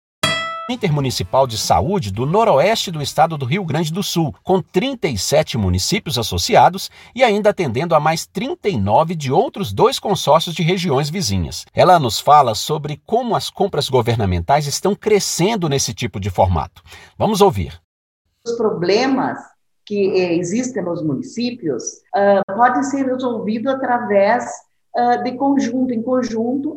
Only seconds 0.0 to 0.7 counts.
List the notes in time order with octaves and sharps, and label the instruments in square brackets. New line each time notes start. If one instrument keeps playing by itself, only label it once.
[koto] E5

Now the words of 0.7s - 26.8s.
intermunicipal de saúde do noroeste do estado do Rio Grande do Sul, com 37 municípios associados e ainda atendendo a mais 39 de outros dois consórcios de regiões vizinhas. Ela nos fala sobre como as compras governamentais estão crescendo nesse tipo de formato. Vamos ouvir. Os problemas que existem nos municípios uh, pode ser resolvido através uh, de conjunto, em conjunto,